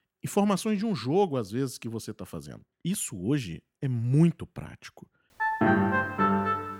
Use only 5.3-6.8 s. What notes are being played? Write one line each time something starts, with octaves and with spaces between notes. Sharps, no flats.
A5
A2
G2 G5
C5
G2 A4
A4